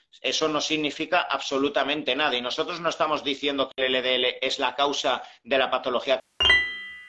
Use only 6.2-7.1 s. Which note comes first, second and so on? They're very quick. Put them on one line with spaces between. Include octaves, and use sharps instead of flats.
F7 G7 B6